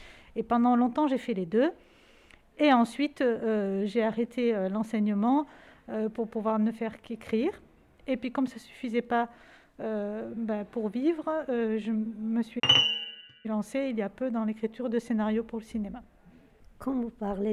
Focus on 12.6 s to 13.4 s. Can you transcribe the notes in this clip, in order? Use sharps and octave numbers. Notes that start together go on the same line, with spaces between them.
F7
F#7
F7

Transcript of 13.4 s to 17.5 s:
lancée il y a peu dans l'écriture de scénarios pour le cinéma. Quand vous parlez